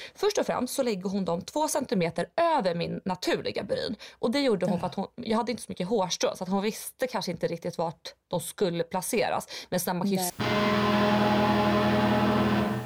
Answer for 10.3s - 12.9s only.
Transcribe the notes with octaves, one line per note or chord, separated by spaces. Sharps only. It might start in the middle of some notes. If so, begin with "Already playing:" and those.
B1 G#3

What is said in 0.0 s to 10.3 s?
Först och främst så lägger hon dem två centimeter över min naturliga bryn. Och det gjorde hon för att hon, jag hade inte så mycket hårstrå så att hon visste kanske inte riktigt vart de skulle placeras. Men sen man kan ju Nej.